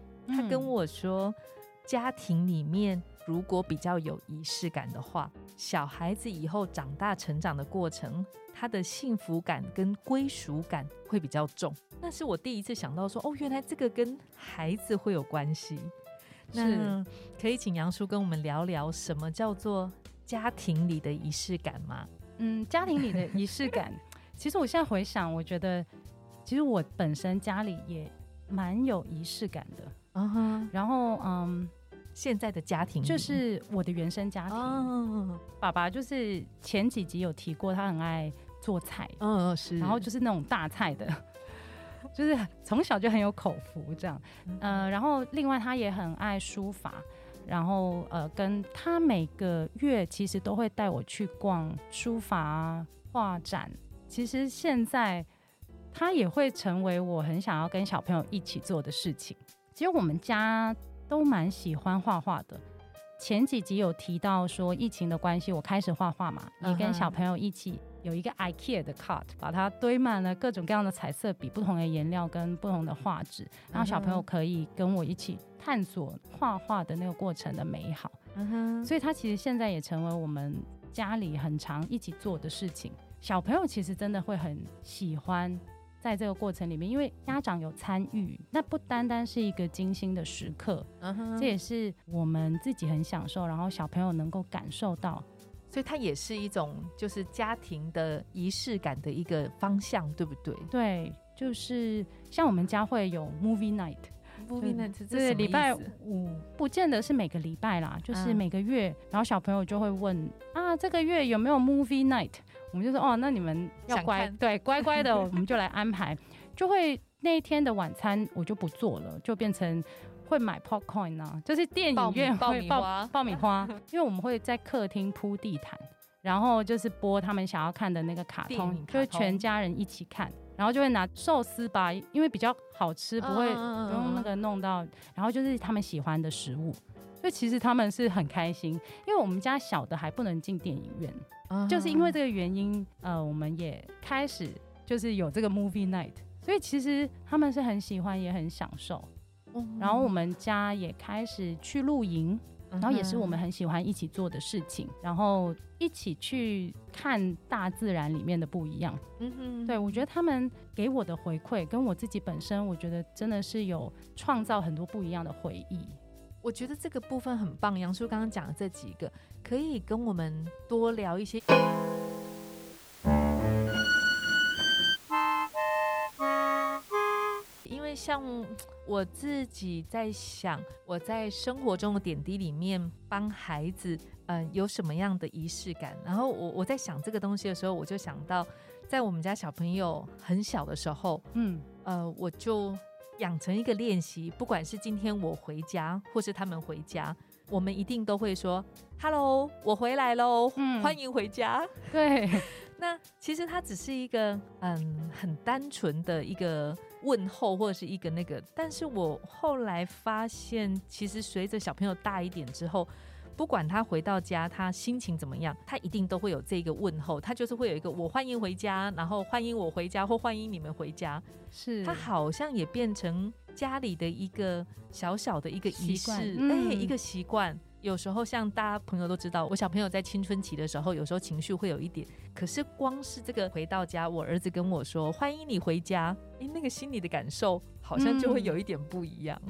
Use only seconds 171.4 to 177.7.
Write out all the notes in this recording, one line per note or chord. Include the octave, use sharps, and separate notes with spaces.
E3 G#3 C4 B4 G#5
D2
A2
F#6
F#6
G6
D#4 A5 C6 E6
D#5 A5 C6
C#4 D#5 C#6 D#6
G#4 C6 D6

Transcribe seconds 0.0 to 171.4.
他跟我说，家庭里面如果比较有仪式感的话，小孩子以后长大成长的过程，他的幸福感跟归属感会比较重。那是我第一次想到说，哦，原来这个跟孩子会有关系。那可以请杨叔跟我们聊聊什么叫做家庭里的仪式感吗？嗯，家庭里的仪式感，其实我现在回想，我觉得其实我本身家里也蛮有仪式感的。嗯哼，然后嗯，现在的家庭。就是我的原生家庭，爸爸就是前几集有提过，他很爱做菜，嗯是，然后就是那种大菜的，就是从小就很有口福这样。嗯，然后另外他也很爱书法。然后呃，跟他每个月其实都会带我去逛书法画展。其实现在他也会成为我很想要跟小朋友一起做的事情。其实我们家都蛮喜欢画画的。前几集有提到说疫情的关系，我开始画画嘛，也跟小朋友一起。有一个 IKEA 的 cart，把它堆满了各种各样的彩色笔、不同的颜料跟不同的画纸，然后小朋友可以跟我一起探索画画的那个过程的美好。嗯哼，所以它其实现在也成为我们家里很常一起做的事情。小朋友其实真的会很喜欢在这个过程里面，因为家长有参与，那不单单是一个精心的时刻，嗯哼，这也是我们自己很享受，然后小朋友能够感受到。所以它也是一种就是家庭的仪式感的一个方向，对不对？对，就是像我们家会有 movie night，movie night 是礼拜五，不见得是每个礼拜啦，就是每个月，然后小朋友就会问啊，这个月有没有 movie night？我们就说哦，那你们要乖，对，乖乖的， 我们就来安排，就会那一天的晚餐我就不做了，就变成。会买 popcorn 呢，就是电影院会爆爆米花， 因为我们会在客厅铺地毯，然后就是播他们想要看的那个卡通，就是全家人一起看，然后就会拿寿司吧，因为比较好吃，不会不用那个弄到，然后就是他们喜欢的食物，所以其实他们是很开心，因为我们家小的还不能进电影院，就是因为这个原因，呃，我们也开始 就是有这个 movie night，所以其实他们是很喜欢，也很享受。然后我们家也开始去露营，然后也是我们很喜欢一起做的事情，然后一起去看大自然里面的不一样。嗯哼，对我觉得他们给我的回馈，跟我自己本身，我觉得真的是有创造很多不一样的回忆。我觉得这个部分很棒，杨叔刚刚讲的这几个，可以跟我们多聊一些。